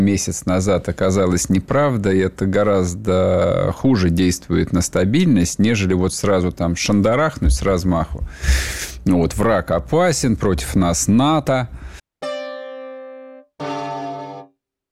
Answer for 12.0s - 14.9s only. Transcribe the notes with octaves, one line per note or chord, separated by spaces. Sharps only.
C4 D5
G2 C#3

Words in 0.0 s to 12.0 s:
месяц назад, оказалось неправдой, это гораздо хуже действует на стабильность, нежели вот сразу там шандарахнуть с размаху. Ну вот враг опасен, против нас НАТО.